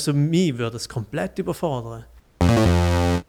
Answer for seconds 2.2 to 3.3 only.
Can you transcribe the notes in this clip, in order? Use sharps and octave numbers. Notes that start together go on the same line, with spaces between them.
F2
A#2
A2
F2